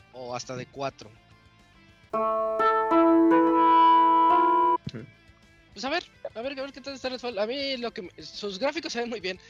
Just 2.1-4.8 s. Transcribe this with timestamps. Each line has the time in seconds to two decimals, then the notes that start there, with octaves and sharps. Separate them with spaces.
2.13 A3
2.59 A4
2.91 E4
3.31 B4
3.47 B5
4.30 F4